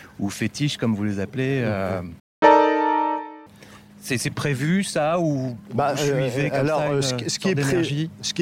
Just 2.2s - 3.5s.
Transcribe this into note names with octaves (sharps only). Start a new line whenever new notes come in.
D#4 A4 A#4 D5 A5 A#5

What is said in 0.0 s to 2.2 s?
ou, fétiches, comme vous les appelez.